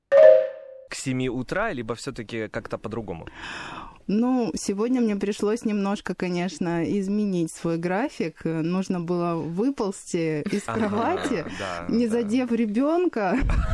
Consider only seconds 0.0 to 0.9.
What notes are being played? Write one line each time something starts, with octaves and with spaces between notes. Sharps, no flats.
C#5
D#5
C5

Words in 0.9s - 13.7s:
к 7 утра, либо все-таки как-то по-другому? Ну, сегодня мне пришлось немножко, конечно, изменить свой график. Нужно было выползти из кровати, ага, да, не да. задев ребенка.